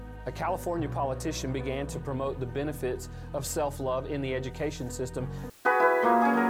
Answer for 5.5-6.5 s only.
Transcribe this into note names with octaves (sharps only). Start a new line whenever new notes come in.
F#4 G#4 B4 B5
E4 B4
A#2 A#3
C#4 G#4
F#3 A#4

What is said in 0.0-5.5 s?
A California politician began to promote the benefits of self love in the education system,